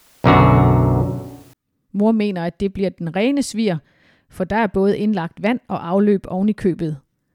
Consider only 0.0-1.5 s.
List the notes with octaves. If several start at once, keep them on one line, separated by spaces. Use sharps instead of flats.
B1 F#2 D3 F#4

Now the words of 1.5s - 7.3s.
Mor mener, at det bliver den rene svir, for der er både indlagt vand og afløb oven i købet.